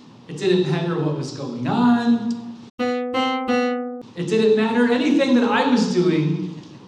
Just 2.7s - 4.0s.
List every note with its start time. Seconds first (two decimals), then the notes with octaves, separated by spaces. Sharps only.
2.79 B3
3.14 C4
3.48 B3